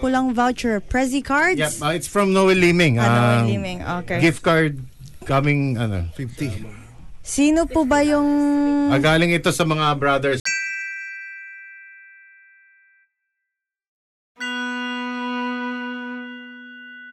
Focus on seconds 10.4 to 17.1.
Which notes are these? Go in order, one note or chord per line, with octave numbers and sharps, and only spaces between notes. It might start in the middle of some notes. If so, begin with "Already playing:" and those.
G6 B6 D7 E7
B3 F#6 B6 F7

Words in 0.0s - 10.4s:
pulang voucher? Prezi cards? Yep, uh, it's from Noel Liming. Ah, Noel Um, Liming, okay. Gift card coming, ano, 50. Sino po ba yung... Ah, galing ito sa mga brothers